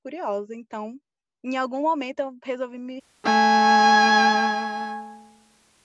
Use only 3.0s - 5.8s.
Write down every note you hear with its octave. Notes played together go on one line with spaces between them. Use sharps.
A3 G#5